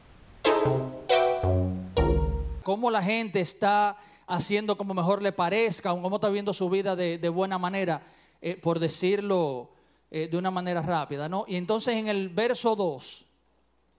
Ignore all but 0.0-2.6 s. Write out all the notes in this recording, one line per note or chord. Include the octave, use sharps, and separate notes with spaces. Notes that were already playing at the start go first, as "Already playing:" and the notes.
D#4 E4 G#4 A4 C5 E5
C3
F#4 B4 E5 F#5 G5 D6
F#2
G#1 C#2 A#4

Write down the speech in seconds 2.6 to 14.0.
Cómo la gente está haciendo como mejor le parezca, cómo está viendo su vida de, buena manera, eh, por decirlo eh, de una manera rápida, ¿no? Y entonces en el verso 2,